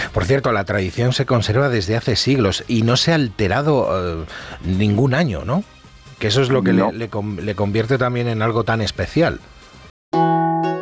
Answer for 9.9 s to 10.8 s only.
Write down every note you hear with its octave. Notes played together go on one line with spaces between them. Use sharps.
E3 F#4
F#4 C#5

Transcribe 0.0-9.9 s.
Por cierto, la tradición se conserva desde hace siglos y no se ha alterado eh, ningún año, ¿no? Que eso es lo que le, le, convierte también en algo tan especial.